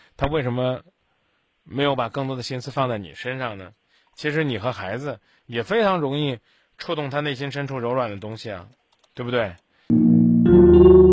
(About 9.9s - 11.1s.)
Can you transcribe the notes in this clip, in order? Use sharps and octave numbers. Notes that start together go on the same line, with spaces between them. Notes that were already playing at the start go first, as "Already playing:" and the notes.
Already playing: A#2 F3 A#3 D#4
D#2 D#3 F#3 F4
F#4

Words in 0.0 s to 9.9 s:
她为什么没有把更多的心思放在你身上呢？其实你和孩子也非常容易触动他内心深处柔软的东西啊，对不对？